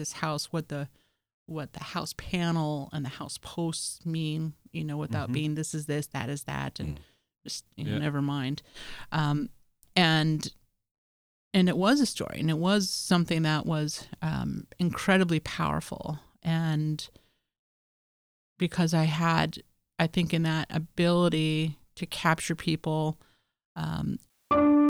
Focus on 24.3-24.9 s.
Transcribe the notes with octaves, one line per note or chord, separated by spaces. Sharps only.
D4 D6